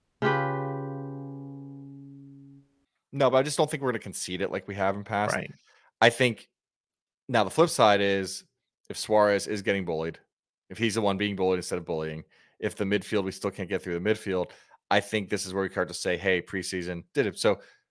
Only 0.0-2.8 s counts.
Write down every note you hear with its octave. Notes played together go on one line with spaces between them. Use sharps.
C#3 F4 G4 B4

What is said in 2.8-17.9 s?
No, but I just don't think we're going to concede it like we have in past. Right. I think now the flip side is if Suarez is getting bullied, if he's the one being bullied instead of bullying, if the midfield we still can't get through the midfield, I think this is where we start to say, "Hey, preseason did it." So